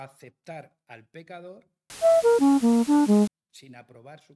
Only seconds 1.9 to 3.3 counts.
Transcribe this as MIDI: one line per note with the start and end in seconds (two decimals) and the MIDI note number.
2.02 2.19 76
2.23 2.37 70
2.40 2.57 61
2.62 2.82 58
2.87 3.07 62
3.07 3.23 56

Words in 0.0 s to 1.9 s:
aceptar al pecador